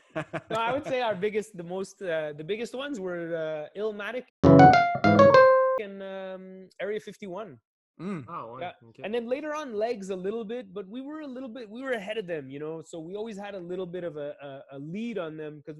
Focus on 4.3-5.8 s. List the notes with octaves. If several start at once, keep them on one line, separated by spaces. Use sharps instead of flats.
F#2 C#3 E3
F#5
F5
G#2 E3 F5
C#5
C5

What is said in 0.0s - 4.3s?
No, I would say our biggest, the most, uh, the biggest ones were uh, Illmatic